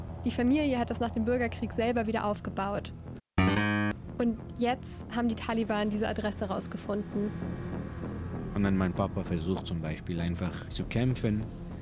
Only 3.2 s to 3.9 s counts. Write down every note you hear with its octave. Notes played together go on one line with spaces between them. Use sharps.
F#2
G2
G#2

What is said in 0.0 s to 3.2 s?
Die Familie hat das nach dem Bürgerkrieg selber wieder aufgebaut.